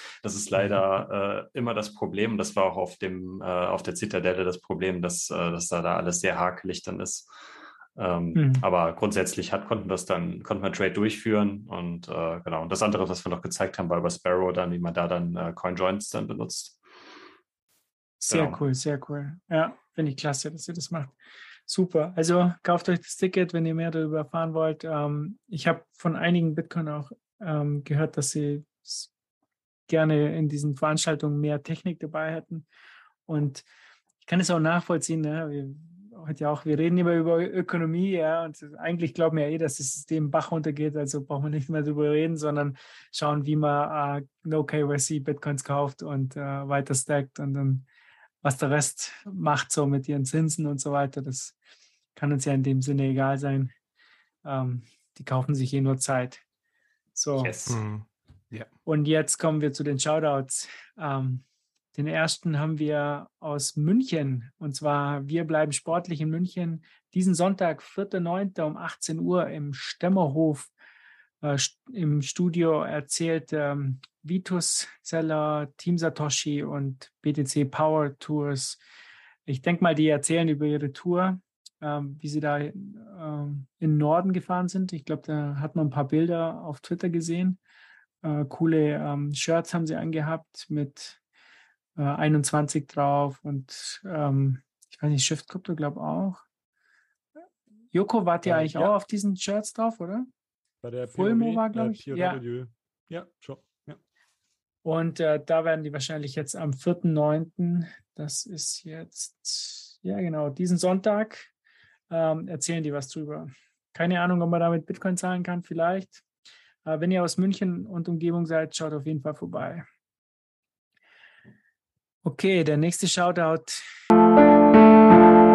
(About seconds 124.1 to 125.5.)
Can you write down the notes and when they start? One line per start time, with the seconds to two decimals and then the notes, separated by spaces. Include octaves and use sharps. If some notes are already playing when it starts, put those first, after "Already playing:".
Already playing: F3 A3
124.37 D4
124.74 A3
125.10 F3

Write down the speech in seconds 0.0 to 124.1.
das ist leider äh, immer das Problem. Das war auch auf dem, äh, auf der Zitadelle das Problem, dass, äh, dass da, da alles sehr hakelig dann ist. Ähm, mhm. Aber grundsätzlich hat, konnten wir das dann, konnten wir Trade durchführen und äh, genau. Und das andere, was wir noch gezeigt haben, war über Sparrow dann, wie man da dann äh, CoinJoins dann benutzt. Sehr genau. cool, sehr cool. Ja, finde ich klasse, dass ihr das macht. Super. Also kauft euch das Ticket, wenn ihr mehr darüber erfahren wollt. Ähm, ich habe von einigen Bitcoin auch ähm, gehört, dass sie gerne in diesen Veranstaltungen mehr Technik dabei hätten. Und ich kann es auch nachvollziehen. Ne? Heute ja auch, wir reden immer über Ökonomie, ja, und eigentlich glauben wir ja eh, dass das System Bach runtergeht, also brauchen wir nicht mehr darüber reden, sondern schauen, wie man äh, No KYC Bitcoins kauft und äh, weiter stackt und dann was der Rest macht, so mit ihren Zinsen und so weiter, das kann uns ja in dem Sinne egal sein. Ähm, die kaufen sich eh nur Zeit. So. Yes. Mhm. Yeah. Und jetzt kommen wir zu den Shoutouts. Ähm, den ersten haben wir aus München. Und zwar, wir bleiben sportlich in München. Diesen Sonntag, 4.9. um 18 Uhr im Stemmerhof äh, im Studio erzählt ähm, Vitus Zeller, Team Satoshi und BTC Power Tours. Ich denke mal, die erzählen über ihre Tour, ähm, wie sie da ähm, in Norden gefahren sind. Ich glaube, da hat man ein paar Bilder auf Twitter gesehen. Äh, coole ähm, Shirts haben sie angehabt mit äh, 21 drauf und ähm, ich weiß nicht, Shift Crypto glaube auch. Joko, wart ihr eigentlich ja. auch auf diesen Shirts drauf, oder? Bei der Fulmo war, glaube ich. Äh, ja. ja, schon. Ja. Und äh, da werden die wahrscheinlich jetzt am 4.9., das ist jetzt, ja genau, diesen Sonntag, ähm, erzählen die was drüber. Keine Ahnung, ob man damit Bitcoin zahlen kann, vielleicht. Äh, wenn ihr aus München und Umgebung seid, schaut auf jeden Fall vorbei. Okay, der nächste Shoutout.